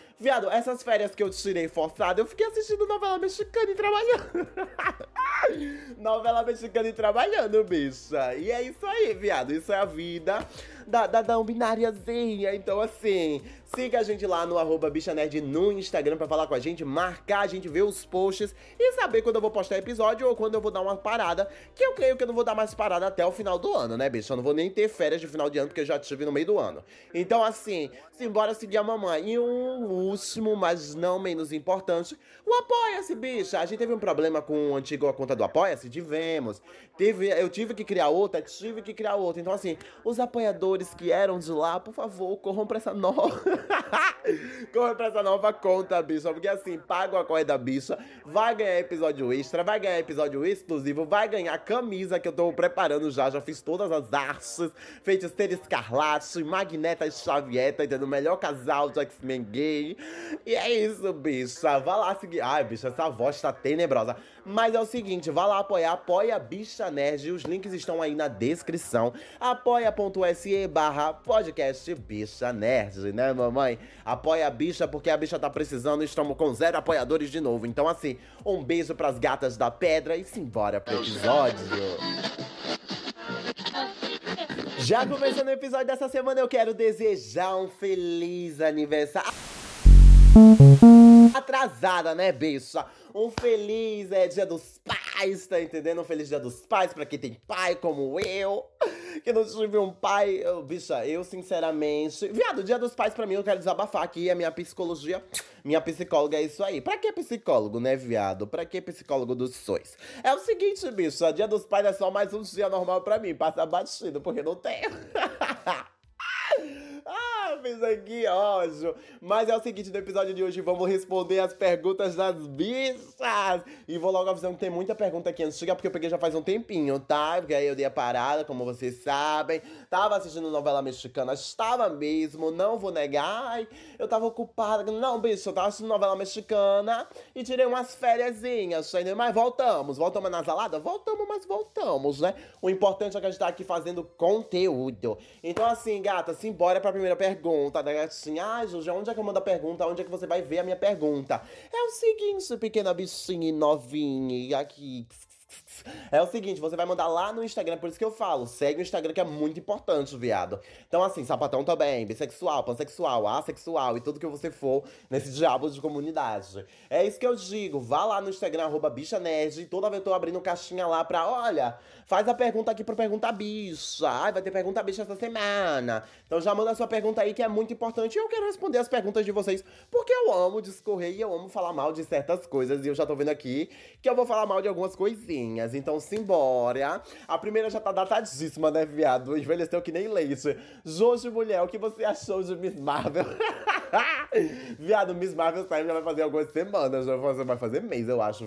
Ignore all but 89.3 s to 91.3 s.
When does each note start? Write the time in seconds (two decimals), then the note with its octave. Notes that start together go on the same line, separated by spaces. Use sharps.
89.85 F#1
90.36 A3
90.60 C#3
90.82 A#3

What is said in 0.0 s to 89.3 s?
Viado, essas férias que eu tirei forçada, eu fiquei assistindo novela mexicana e trabalhando. novela mexicana e trabalhando, bicha. E é isso aí, viado. Isso é a vida da, da, da bináriazinha. Então, assim, siga a gente lá no arroba no Instagram pra falar com a gente, marcar a gente, ver os posts e saber quando eu vou postar episódio ou quando eu vou dar uma parada. Que eu creio que eu não vou dar mais parada até o final do ano, né, bicho? Eu não vou nem ter férias de final de ano, porque eu já tive no meio do ano. Então, assim, simbora seguir a mamãe. E um último, mas não menos importante, o Apoia-se, bicha. A gente teve um problema com o antigo a conta do Apoia-se? Tivemos. Teve, eu tive que criar outra, tive que criar outra. Então, assim, os apoiadores que eram de lá, por favor, corram pra essa nova. corram pra essa nova conta, bicha. Porque assim, paga a corre da bicha, vai ganhar episódio extra, vai ganhar episódio exclusivo, vai ganhar camisa que eu tô preparando já, já fiz toda todas as artes, Feiticeira Escarlate, Magneta Xavier, tá entendendo? O melhor casal de X-Men gay. E é isso, bicha. Vá lá seguir. Ai, bicha, essa voz tá tenebrosa. Mas é o seguinte, vá lá apoiar, apoia a Bicha Nerd. Os links estão aí na descrição. apoia.se barra podcast Bicha Nerd, né, mamãe? Apoia a bicha porque a bicha tá precisando. Estamos com zero apoiadores de novo. Então, assim, um beijo pras gatas da pedra e simbora pro episódio. Já começando o episódio dessa semana, eu quero desejar um feliz aniversário.